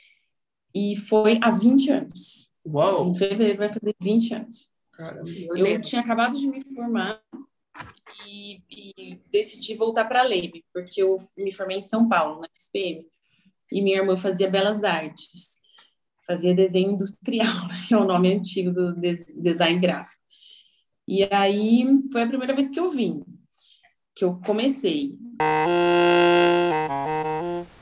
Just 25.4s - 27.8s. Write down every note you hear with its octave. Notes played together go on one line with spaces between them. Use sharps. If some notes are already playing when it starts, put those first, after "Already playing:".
Already playing: D#3
F3
D#3
C#3
D#3
D#3
F3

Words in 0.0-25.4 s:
e foi há 20 anos. Uau! Em fevereiro vai fazer 20 anos. Caramba. Eu Deus. tinha acabado de me formar e, e decidi voltar para a Leme, porque eu me formei em São Paulo, na SPM, e minha irmã fazia belas artes, fazia desenho industrial, que é o nome antigo do des- design gráfico. E aí foi a primeira vez que eu vim, que eu comecei.